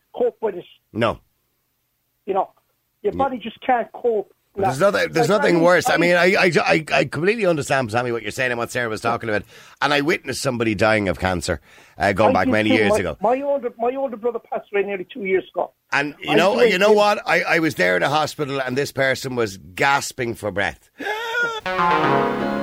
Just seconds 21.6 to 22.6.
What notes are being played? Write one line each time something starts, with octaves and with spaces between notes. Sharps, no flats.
F#3
F3
D#3
C#3 G#3 B3 F4 G#4
F3 G#3 C#4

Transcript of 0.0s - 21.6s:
cope with it, No. you know. Your body just can't cope. There's nothing. There's Like, nothing I- worse. I mean, I, I, I, I completely understand, Sammy, what you're saying and what Sarah was talking about. And I witnessed somebody dying of cancer uh, going back many too. years my, ago. My older, my older brother passed away nearly two years ago. And you know, you know what? I, I was there in a hospital, and this person was gasping for breath.